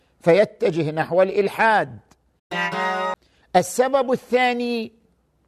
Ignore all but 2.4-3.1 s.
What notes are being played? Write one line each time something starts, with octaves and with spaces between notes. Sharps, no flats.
F3 G3
F#3 G#3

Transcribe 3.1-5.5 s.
السبب الثاني